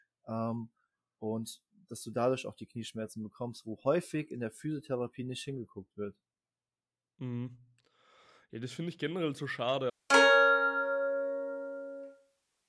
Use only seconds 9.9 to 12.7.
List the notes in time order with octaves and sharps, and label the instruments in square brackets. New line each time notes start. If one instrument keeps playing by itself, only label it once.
[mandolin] C#4 A#4